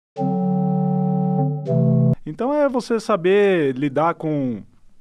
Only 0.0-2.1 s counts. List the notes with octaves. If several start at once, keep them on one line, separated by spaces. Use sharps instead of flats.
D3 F#3 C4
C3 E3 A3